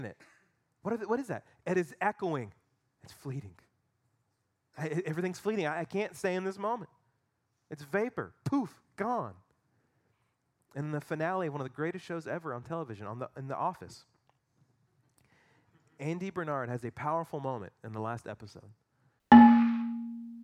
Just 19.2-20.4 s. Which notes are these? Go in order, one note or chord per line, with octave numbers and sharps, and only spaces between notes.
A#3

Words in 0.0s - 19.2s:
in it. What, the, what is that? It is echoing, it's fleeting. I, everything's fleeting. I, I can't stay in this moment. It's vapor, poof, gone. And the finale of one of the greatest shows ever on television, on the, in The Office, Andy Bernard has a powerful moment in the last episode.